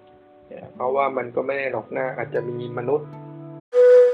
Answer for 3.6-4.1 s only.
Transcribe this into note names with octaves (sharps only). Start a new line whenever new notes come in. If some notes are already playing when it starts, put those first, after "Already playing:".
B4